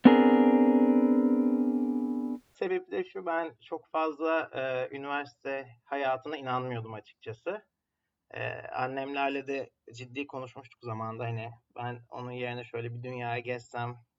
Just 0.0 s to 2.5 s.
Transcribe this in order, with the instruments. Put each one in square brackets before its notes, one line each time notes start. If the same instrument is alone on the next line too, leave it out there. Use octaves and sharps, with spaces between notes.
[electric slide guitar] B3 C4 D4 G#4 A#4